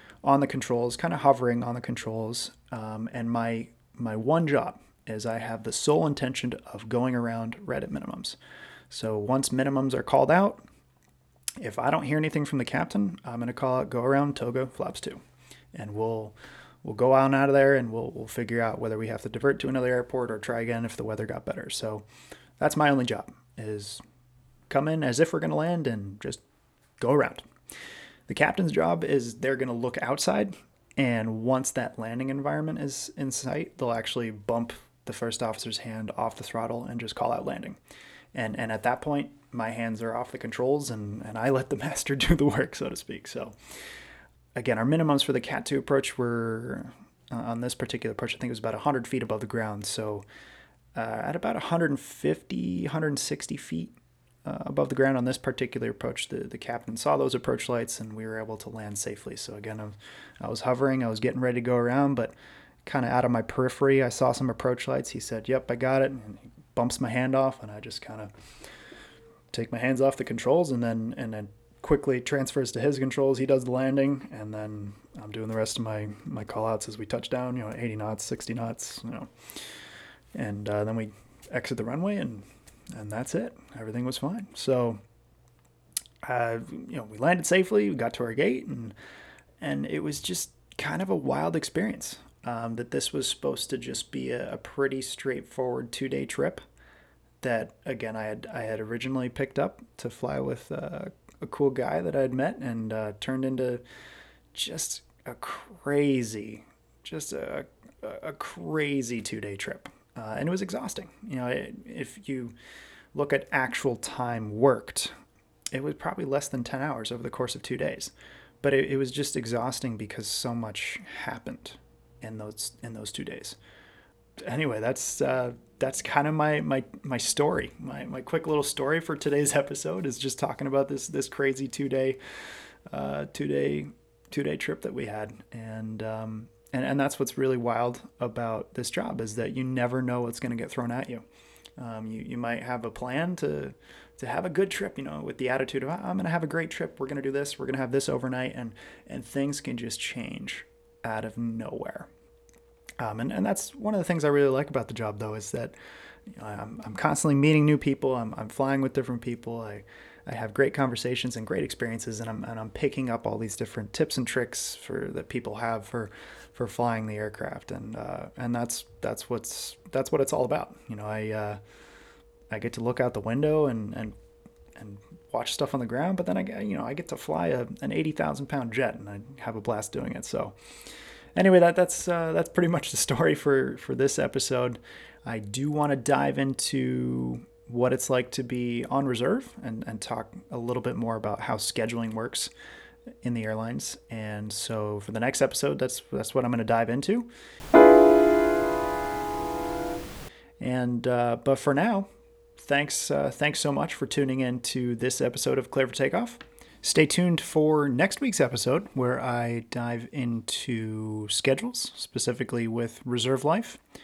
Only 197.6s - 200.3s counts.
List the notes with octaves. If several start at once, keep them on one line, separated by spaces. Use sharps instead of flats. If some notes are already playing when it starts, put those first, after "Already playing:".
D4 E4 F4 G#4 B4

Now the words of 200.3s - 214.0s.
And uh, but for now, thanks uh, thanks so much for tuning in to this episode of Cleared for Takeoff. Stay tuned for next week's episode where I dive into schedules, specifically with Reserve Life.